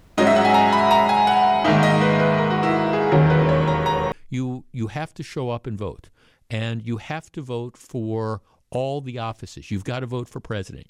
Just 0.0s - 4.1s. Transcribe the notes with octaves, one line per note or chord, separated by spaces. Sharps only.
G#2 F#3 C#4 D#5
E5
F#5
G#5
A#5
B5
A#5
G#5
F#5
G#2 D#3 A#3 D#4 E5
D#5
B4
B4
A#4
F#4
E4
G#4
E1 D#2 D#3 F#3 C#4 A#4
B4
C#5
A#5
A#5